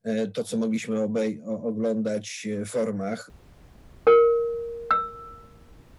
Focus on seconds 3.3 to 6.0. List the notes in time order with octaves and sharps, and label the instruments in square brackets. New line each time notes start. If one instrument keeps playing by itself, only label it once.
[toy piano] A#4
E6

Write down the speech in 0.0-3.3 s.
to, co mogliśmy obej- oglądać w formach.